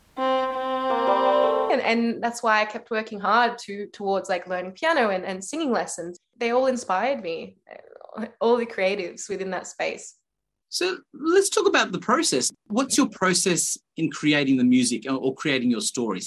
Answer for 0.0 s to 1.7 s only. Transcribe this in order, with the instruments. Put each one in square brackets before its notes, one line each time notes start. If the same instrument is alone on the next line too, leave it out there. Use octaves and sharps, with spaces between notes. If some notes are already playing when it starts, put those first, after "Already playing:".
[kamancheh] C4
C4
[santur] A#3
G3
A3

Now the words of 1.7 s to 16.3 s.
And, and that's why I kept working hard to towards like learning piano and, and singing lessons. They all inspired me, uh, all the creatives within that space. So let's talk about the process. What's your process in creating the music or creating your stories?